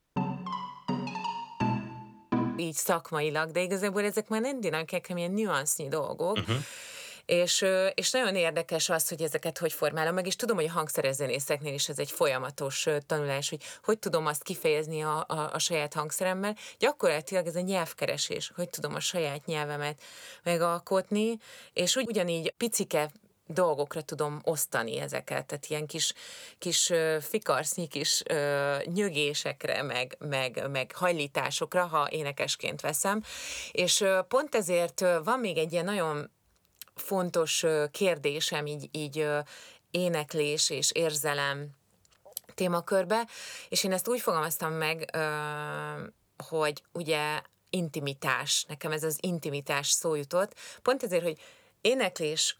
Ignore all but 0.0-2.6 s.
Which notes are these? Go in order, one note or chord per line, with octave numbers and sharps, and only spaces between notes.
C#3 F#3 B3 A5
C6
B5
C#3 F#3 B3 A#5
G#5
A5
A#5
B2 G#3 B3 E4 A5
B2 G#3 B3 E4